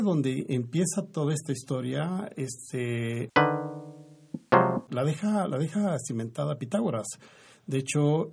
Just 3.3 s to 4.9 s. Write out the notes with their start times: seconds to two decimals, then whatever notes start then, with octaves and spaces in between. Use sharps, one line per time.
3.36 D3 D#3 B4
4.52 C3 F3 F#3 G#3 C5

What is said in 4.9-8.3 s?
la, deja, la deja cimentada Pitágoras. De hecho,